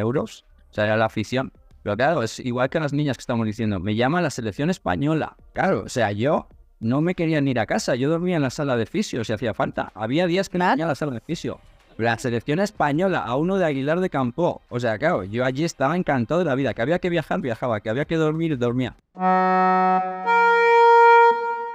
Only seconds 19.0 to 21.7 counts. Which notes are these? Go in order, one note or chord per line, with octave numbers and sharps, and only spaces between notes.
F#3
A#4